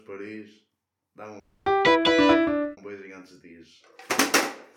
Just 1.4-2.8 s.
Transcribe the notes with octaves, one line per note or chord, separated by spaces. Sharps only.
G4
E4 B4
E4 B4
D4
E4
D4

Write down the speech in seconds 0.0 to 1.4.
Paris, dá-me